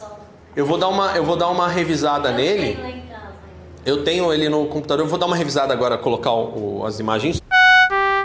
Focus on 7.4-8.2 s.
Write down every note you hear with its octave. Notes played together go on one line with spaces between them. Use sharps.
F#5
G4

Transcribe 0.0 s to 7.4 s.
Eu vou dar uma, eu vou dar uma revisada Eu nele. tenho lá em casa ainda. Eu tenho ele no computador, eu vou dar uma revisada agora, colocar o- as imagens